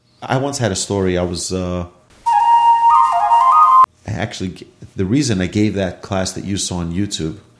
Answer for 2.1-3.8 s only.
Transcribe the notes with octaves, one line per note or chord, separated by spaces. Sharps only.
A#5
G#5
A#5
D#6
C6
A#5
F5
G#5
A#5
C6
D#6
C6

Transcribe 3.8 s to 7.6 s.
actually the reason I gave that class that you saw on YouTube